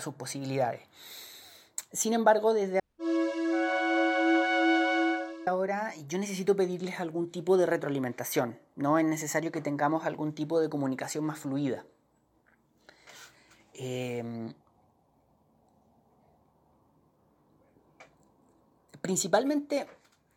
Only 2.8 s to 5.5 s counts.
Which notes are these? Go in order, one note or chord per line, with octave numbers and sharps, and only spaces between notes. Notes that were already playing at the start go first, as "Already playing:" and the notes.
E4 C#5
F#5